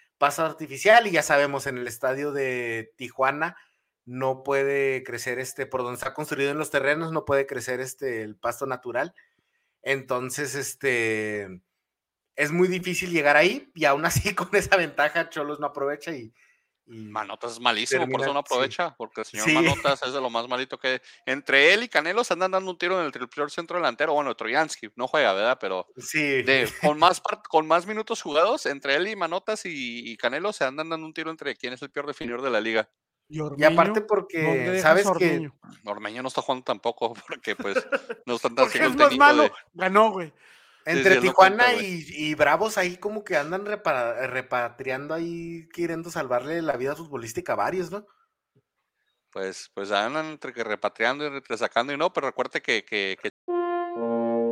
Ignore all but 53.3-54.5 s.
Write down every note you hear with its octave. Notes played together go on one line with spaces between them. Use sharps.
F4
A#2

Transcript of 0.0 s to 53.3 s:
paso artificial y ya sabemos en el estadio de Tijuana no puede crecer este, por donde está construido en los terrenos, no puede crecer este, el pasto natural. Entonces, este, es muy difícil llegar ahí y aún así con esa ventaja Cholos no aprovecha y Manotas es malísimo, por eso no aprovecha, porque el señor Manotas es de lo más malito que. Entre él y Canelo se andan dando un tiro en el triple centro delantero. Bueno, Troyansky no juega, ¿verdad? Pero sí. con, más con más minutos jugados, entre él y Manotas y, Canelo se andan dando un tiro entre quién es el peor definidor de la liga. Y, aparte porque, ¿sabes que Ormeño no está jugando tampoco, porque pues no están tan es más malo, ganó, güey. Entre Tijuana y, Bravos ahí como que andan repatriando ahí, queriendo salvarle la vida futbolística a varios, ¿no? Pues, pues andan entre que repatriando y entre sacando y no, pero recuerde que, que,